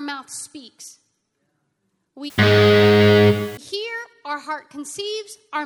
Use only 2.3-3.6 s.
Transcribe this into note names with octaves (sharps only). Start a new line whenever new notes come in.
G#2 G#3